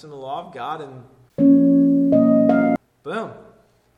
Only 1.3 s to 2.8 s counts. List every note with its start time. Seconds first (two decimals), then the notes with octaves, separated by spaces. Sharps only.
1.38 F3 A#3 C#4 C#5
2.12 B2 G3 A#3 D#5
2.49 F5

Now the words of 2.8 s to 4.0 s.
boom.